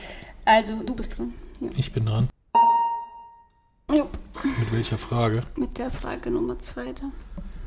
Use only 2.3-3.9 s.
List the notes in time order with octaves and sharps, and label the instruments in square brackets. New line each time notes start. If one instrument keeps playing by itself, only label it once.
[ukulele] A#5